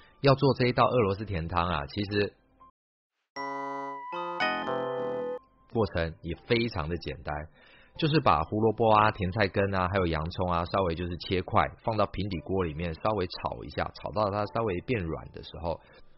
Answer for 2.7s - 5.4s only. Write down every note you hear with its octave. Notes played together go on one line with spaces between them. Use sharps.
C#3 B5 B6
F3 A5 C6 D#6
F1 D#5 F#5 G#5 A6 G7
C3 B4
E1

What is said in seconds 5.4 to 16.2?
过程也非常的简单，就是把胡萝卜啊、甜菜根啊，还有洋葱啊，稍微就是切块，放到平底锅里面稍微炒一下，炒到它稍微变软的时候，